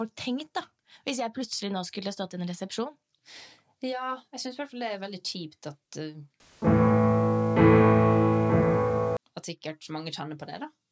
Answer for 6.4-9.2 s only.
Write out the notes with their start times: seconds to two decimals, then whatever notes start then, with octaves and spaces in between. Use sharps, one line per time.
6.62 A2 E3 A3
7.56 A2 E3 A3
8.49 A2 E3 A3